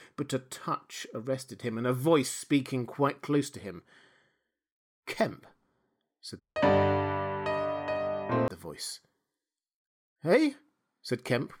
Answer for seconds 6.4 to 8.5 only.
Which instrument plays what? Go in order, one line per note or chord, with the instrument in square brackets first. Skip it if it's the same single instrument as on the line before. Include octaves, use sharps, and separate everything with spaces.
[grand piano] D#5
G2 D3 G3 D4 D5
D#5
D#5
A#2 A3 C4 D#4